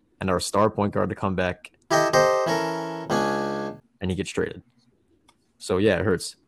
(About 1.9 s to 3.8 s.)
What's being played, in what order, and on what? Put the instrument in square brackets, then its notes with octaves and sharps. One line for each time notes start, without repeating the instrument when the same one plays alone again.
[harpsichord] E4 G4 A4 D#5 E5 G5
G4 A4 C5 D#5
E3 C#4 A4 A#4
C#2 C#4 D4 G#5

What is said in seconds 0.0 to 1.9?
and our star point guard to come back,